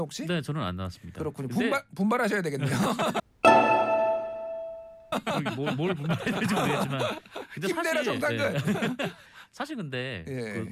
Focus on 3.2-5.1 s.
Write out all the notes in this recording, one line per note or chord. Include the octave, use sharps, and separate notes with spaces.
E5 A5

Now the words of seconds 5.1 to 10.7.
뭘, 뭘 분발해야 될지 모르겠지만. 근데 힘내라 사실, 정상근. 네. 사실 근데 예. 그